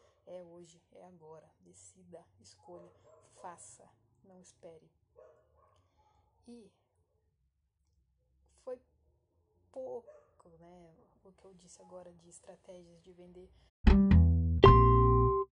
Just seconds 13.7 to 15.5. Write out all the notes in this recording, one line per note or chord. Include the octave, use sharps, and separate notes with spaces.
F#3 G3
E2
A#1 C4 G4 C6